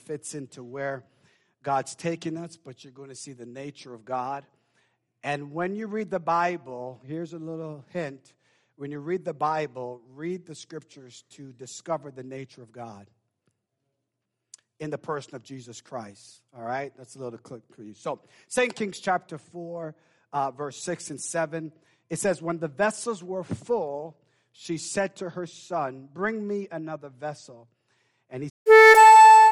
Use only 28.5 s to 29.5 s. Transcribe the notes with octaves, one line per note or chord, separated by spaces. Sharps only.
A4
A5